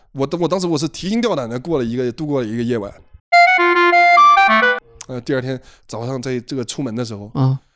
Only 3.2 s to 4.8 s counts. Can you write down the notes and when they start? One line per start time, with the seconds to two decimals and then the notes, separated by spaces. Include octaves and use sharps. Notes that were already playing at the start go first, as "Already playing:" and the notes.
3.32 F5
3.47 F#5
3.58 F4
3.75 F4
3.92 F5
4.17 D6
4.37 G5
4.49 A3
4.62 B4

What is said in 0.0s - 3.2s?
我当我当时我是提心吊胆的过了一个度过了一个夜晚，